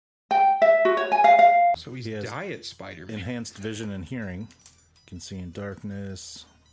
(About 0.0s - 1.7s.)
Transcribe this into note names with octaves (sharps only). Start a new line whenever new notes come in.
G5
E5
F#4
C#5
G#5
F5
F5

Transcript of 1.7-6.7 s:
So he's He has diet Spider-Man. Enhanced vision and hearing. Can see in darkness.